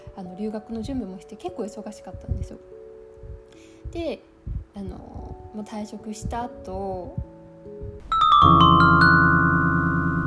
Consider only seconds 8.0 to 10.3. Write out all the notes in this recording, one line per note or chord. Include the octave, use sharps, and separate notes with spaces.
E6
D#6
D6
F2 C#3 E3 C#6
C6
F6
F#6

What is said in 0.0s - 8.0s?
あの留学の準備もして結構忙しかったんですよ。であの、まあ、退職した後